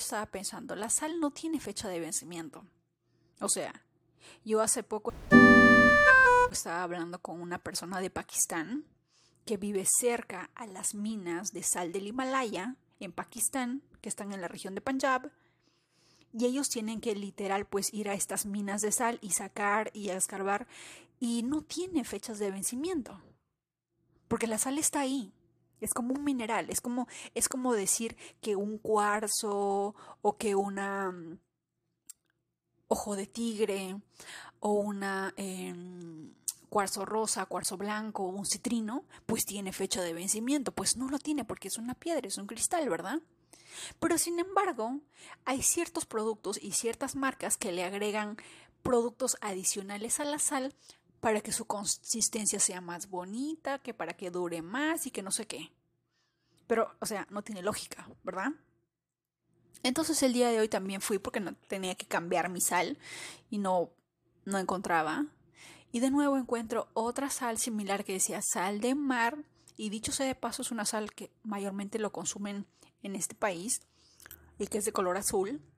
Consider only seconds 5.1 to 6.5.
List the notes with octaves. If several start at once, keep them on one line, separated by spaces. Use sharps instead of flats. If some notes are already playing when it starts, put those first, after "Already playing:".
A#2 G3 B3 D4 G4 D5
C5
B4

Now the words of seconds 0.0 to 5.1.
estaba pensando, la sal no tiene fecha de vencimiento. O sea, yo hace poco